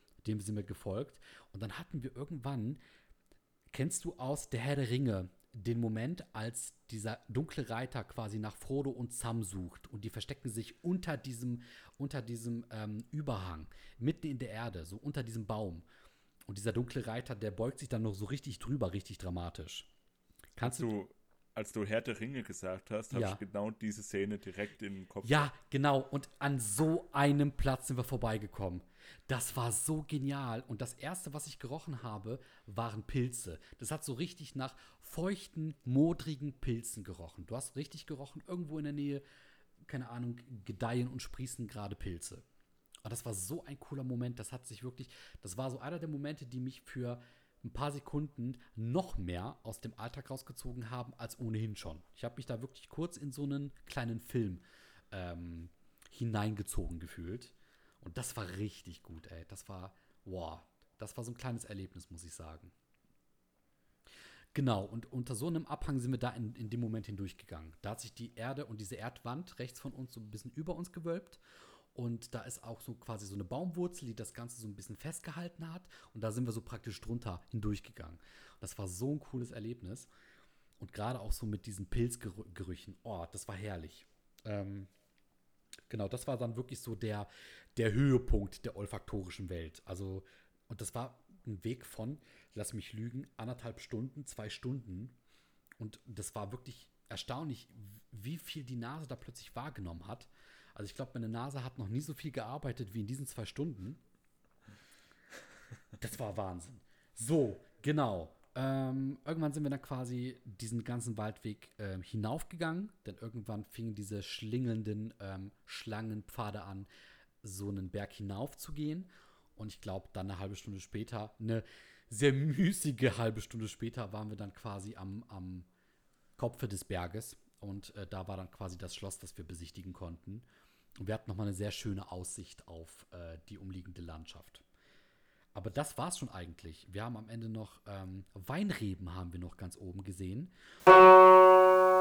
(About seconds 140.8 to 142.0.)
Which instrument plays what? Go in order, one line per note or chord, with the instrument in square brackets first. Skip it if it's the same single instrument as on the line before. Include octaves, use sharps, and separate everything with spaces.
[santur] F#3 F#5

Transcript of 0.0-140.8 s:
Dem sind wir gefolgt. Und dann hatten wir irgendwann, kennst du aus Der Herr der Ringe, den Moment, als dieser dunkle Reiter quasi nach Frodo und Sam sucht und die verstecken sich unter diesem, unter diesem ähm, Überhang, mitten in der Erde, so unter diesem Baum. Und dieser dunkle Reiter, der beugt sich dann noch so richtig drüber, richtig dramatisch. Kannst du, als du Herr der Ringe gesagt hast, habe ja. ich genau diese Szene direkt im Kopf. Ja, genau. Und an so einem Platz sind wir vorbeigekommen. Das war so genial. Und das erste, was ich gerochen habe, waren Pilze. Das hat so richtig nach feuchten, modrigen Pilzen gerochen. Du hast richtig gerochen, irgendwo in der Nähe, keine Ahnung, gedeihen und sprießen gerade Pilze. Und das war so ein cooler Moment. Das hat sich wirklich, das war so einer der Momente, die mich für ein paar Sekunden noch mehr aus dem Alltag rausgezogen haben als ohnehin schon. Ich habe mich da wirklich kurz in so einen kleinen Film ähm, hineingezogen gefühlt. Und das war richtig gut, ey. Das war, wow, das war so ein kleines Erlebnis, muss ich sagen. Genau, und unter so einem Abhang sind wir da in, in dem Moment hindurchgegangen. Da hat sich die Erde und diese Erdwand rechts von uns so ein bisschen über uns gewölbt. Und da ist auch so quasi so eine Baumwurzel, die das Ganze so ein bisschen festgehalten hat. Und da sind wir so praktisch drunter hindurchgegangen. Das war so ein cooles Erlebnis. Und gerade auch so mit diesen Pilzgerüchen. Oh, das war herrlich. Ähm, genau, das war dann wirklich so der, der Höhepunkt der olfaktorischen Welt. Also, und das war ein Weg von, lass mich lügen, anderthalb Stunden, zwei Stunden. Und das war wirklich erstaunlich, wie viel die Nase da plötzlich wahrgenommen hat. Also ich glaube, meine Nase hat noch nie so viel gearbeitet wie in diesen zwei Stunden. Das war Wahnsinn. So, genau. Ähm, irgendwann sind wir dann quasi diesen ganzen Waldweg ähm, hinaufgegangen, denn irgendwann fingen diese schlingelnden ähm, Schlangenpfade an, so einen Berg hinauf zu gehen. Und ich glaube, dann eine halbe Stunde später, eine sehr müßige halbe Stunde später, waren wir dann quasi am, am Kopfe des Berges. Und äh, da war dann quasi das Schloss, das wir besichtigen konnten. Und wir hatten nochmal eine sehr schöne Aussicht auf äh, die umliegende Landschaft. Aber das war's schon eigentlich. Wir haben am Ende noch ähm, Weinreben haben wir noch ganz oben gesehen.